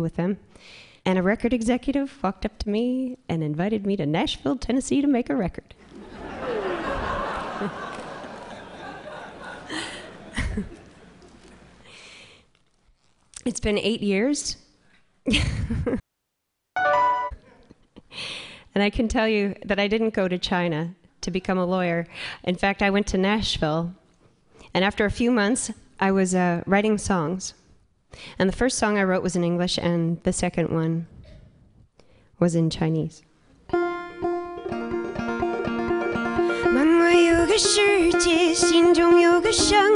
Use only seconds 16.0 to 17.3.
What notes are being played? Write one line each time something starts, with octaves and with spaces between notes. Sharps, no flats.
F#5
D5
B5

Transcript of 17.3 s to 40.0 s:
And I can tell you that I didn't go to China to become a lawyer. In fact, I went to Nashville. And after a few months, I was uh, writing songs. And the first song I wrote was in English, and the second one was in Chinese. 妈妈有个世界，心中有个声